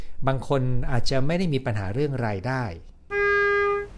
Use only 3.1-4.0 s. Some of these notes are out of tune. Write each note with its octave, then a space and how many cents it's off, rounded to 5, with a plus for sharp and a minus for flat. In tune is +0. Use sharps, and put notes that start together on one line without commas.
G#4 -40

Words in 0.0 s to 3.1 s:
บางคนอาจจะไม่ได้มีปัญหาเรื่องรายได้